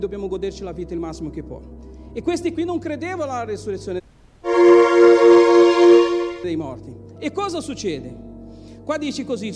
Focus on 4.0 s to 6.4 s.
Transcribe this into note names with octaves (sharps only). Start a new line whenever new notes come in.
F4 A#4 C#5 C6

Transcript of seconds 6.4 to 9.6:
dei morti. E cosa succede? Qua dice così, il